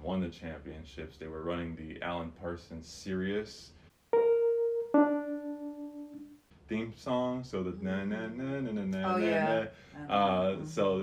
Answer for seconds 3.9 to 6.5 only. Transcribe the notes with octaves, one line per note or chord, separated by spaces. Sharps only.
A#4
D4